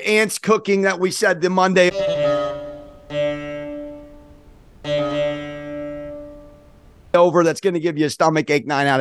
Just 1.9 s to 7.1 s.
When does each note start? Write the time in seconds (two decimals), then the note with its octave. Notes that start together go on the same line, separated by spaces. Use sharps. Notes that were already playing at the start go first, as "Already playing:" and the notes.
1.91 G3
1.99 F#3
2.07 E3
2.15 D3
2.23 C#3
3.10 D3
4.84 D3
4.98 C#3
5.11 D3